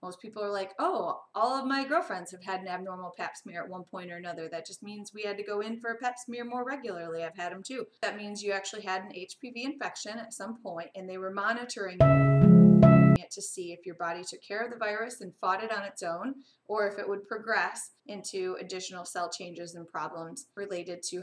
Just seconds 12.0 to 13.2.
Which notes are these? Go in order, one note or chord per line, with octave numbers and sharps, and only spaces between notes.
C#3 E5
F3 G#3
C#3 E5